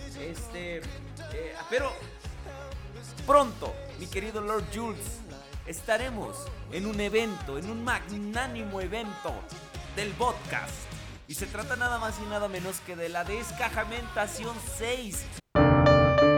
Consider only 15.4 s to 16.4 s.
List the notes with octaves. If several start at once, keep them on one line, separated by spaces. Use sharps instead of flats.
F1 D#2 D3 D5
D5
D3 D5